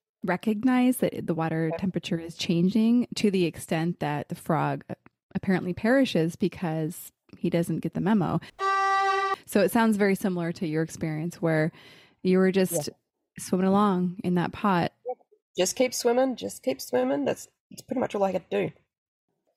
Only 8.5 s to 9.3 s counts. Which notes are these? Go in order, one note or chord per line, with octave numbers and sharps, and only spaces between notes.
G4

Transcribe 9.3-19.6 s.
So it sounds very similar to your experience where you were just yeah. swimming along in that pot. Just keep swimming, just keep swimming. That's, that's pretty much all I could do.